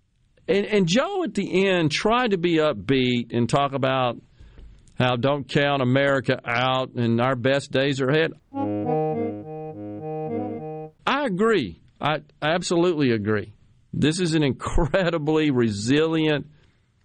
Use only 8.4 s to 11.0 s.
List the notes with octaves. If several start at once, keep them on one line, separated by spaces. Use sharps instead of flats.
G#2 C#4
D#3 B3
G#2 A#3
D#3
G#2
D#3
G#2 A#3
B3
A#3
D#3